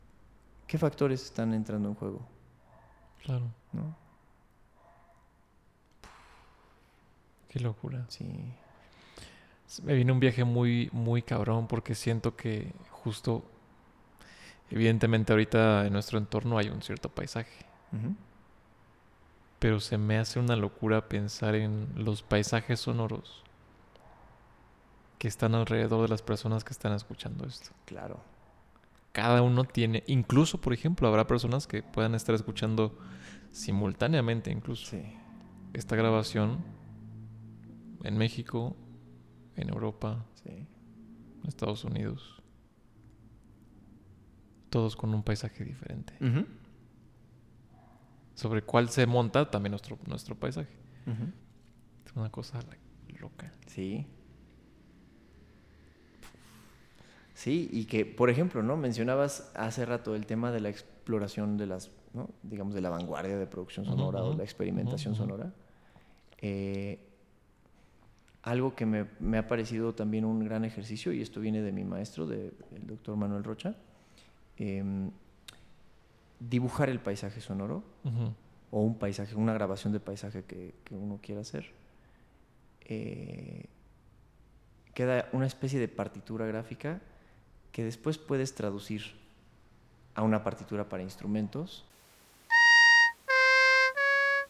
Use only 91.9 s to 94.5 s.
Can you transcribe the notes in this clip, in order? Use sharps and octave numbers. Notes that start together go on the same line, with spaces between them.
A#5
C5
C#5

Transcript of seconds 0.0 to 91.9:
¿Qué factores están entrando en juego? Claro. ¿no? Qué locura. Sí. Me viene un viaje muy, muy cabrón porque siento que justo, evidentemente ahorita en nuestro entorno hay un cierto paisaje, pero se me hace una locura pensar en los paisajes sonoros que están alrededor de las personas que están escuchando esto. Claro. Cada uno tiene, incluso por ejemplo, habrá personas que puedan estar escuchando simultáneamente incluso Sí. esta grabación en México, en Europa, Sí. en Estados Unidos. Todos con un paisaje diferente. Ujú. Sobre cuál se monta también nuestro, nuestro paisaje. Es una cosa loca. Sí. Sí, y que, por ejemplo, ¿no? Mencionabas hace rato el tema de la exploración de las, ¿no? digamos, de la vanguardia de producción sonora o la experimentación sonora. Eh, algo que me, me, ha parecido también un gran ejercicio, y esto viene de mi maestro, del doctor Manuel Rocha, em, dibujar el paisaje sonoro, o un paisaje, una grabación de paisaje que, que uno quiera hacer. Eh, queda una especie de partitura gráfica que después puedes traducir a una partitura para instrumentos.